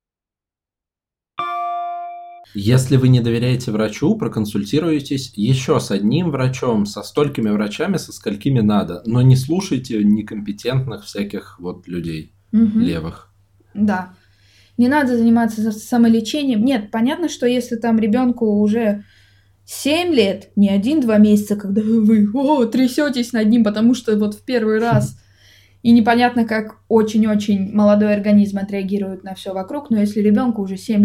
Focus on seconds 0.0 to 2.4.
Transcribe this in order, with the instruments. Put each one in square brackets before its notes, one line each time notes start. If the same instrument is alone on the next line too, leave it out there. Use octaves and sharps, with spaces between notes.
[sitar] F4 [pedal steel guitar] D6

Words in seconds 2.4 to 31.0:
Если вы не доверяете врачу, проконсультируйтесь еще с одним врачом, со столькими врачами, со сколькими надо, но не слушайте некомпетентных всяких вот людей угу. левых. Да. Не надо заниматься самолечением. Нет, понятно, что если там ребенку уже 7 лет, не один-два месяца, когда вы о, трясетесь над ним, потому что вот в первый раз и непонятно, как очень-очень молодой организм отреагирует на все вокруг, но если ребенку уже 7